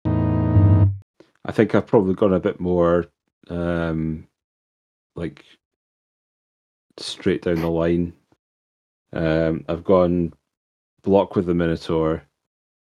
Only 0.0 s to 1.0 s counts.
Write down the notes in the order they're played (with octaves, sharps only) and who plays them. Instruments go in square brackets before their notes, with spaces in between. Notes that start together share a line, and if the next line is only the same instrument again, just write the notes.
[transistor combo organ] E2 A2 D#4
[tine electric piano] G2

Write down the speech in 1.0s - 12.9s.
I think I've probably gone a bit more um, like straight down the line. Um, I've gone block with the Minotaur.